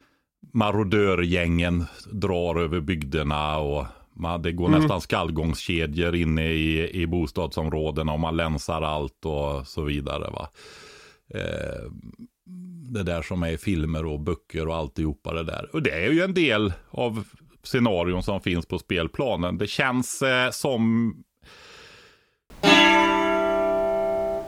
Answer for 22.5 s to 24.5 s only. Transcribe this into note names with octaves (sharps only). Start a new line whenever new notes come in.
G3 D4 E4